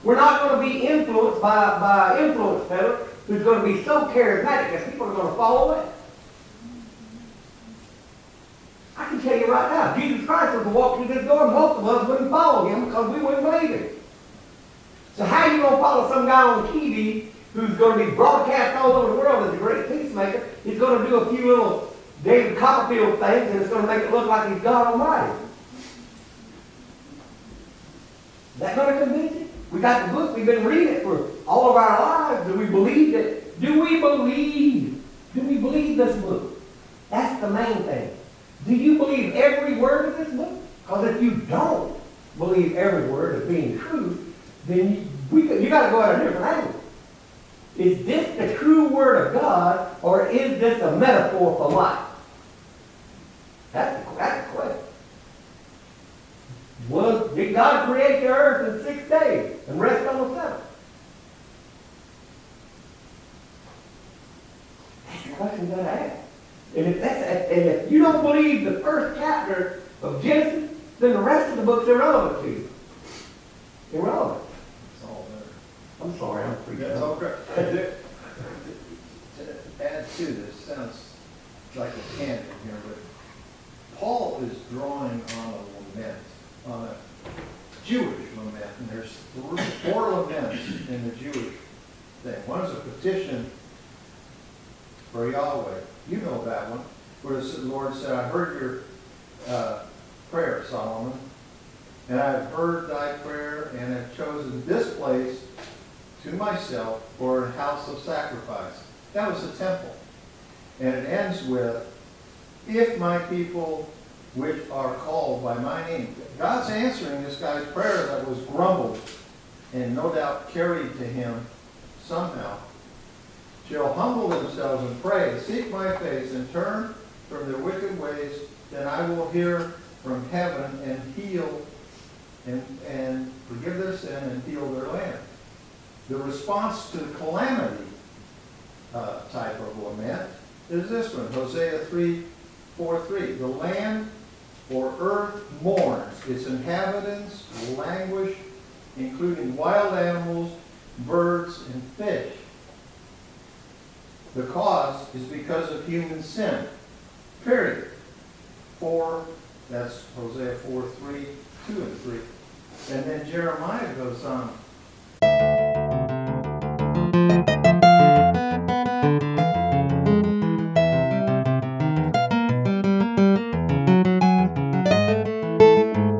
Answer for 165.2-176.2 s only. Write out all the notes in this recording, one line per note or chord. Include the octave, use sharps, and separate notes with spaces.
D2 E5
D2
D2
D2
C3
C3
D2
D2
D2
D2
F3
F3
D2 D#5
D2 D#5
F3 E5
F3 F5
D3
F2
B3
F2
B3
B3
D3
D3
E3 F5
F2
C#3
F2
G#3
G#3
E3
E3
E2 E5
C3
G3
C3
C3
C3
D#3
E2
B2 F5
A#3
B2
G3
G3
A#3
G3
A#3
E2
C#3
F#3
F#3
F#3 G#5
E2
C#3
F#3
D5
G#2 D#5
A3
A3
E3
A3 A4
A3
G#2